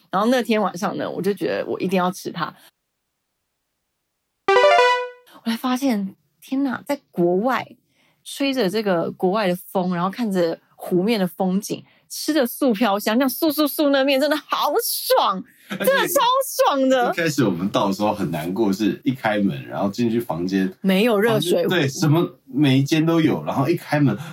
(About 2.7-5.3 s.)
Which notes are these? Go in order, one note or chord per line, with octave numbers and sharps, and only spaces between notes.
G4
B4
D5
F5
B4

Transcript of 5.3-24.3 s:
我才发现，天哪，在国外吹着这个国外的风，然后看着湖面的风景，吃的素飘香，那素素素那面真的好爽，真真的超爽的一。开始我们到的时候很难过，是一开门然后进去房间，没有热水壶，对，什么每一间都有，然后一开门